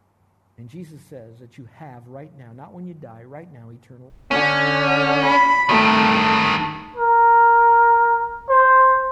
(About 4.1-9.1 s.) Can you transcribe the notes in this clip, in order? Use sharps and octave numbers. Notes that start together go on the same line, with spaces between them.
D3 C#4
B5
G2 D#3 A3
A#4
C5